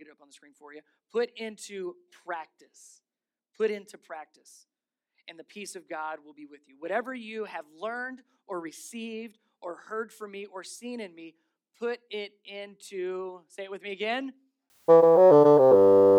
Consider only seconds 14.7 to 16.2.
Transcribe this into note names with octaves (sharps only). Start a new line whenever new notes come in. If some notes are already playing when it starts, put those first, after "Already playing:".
E3
E3
F#3
D3
D3
C3
G2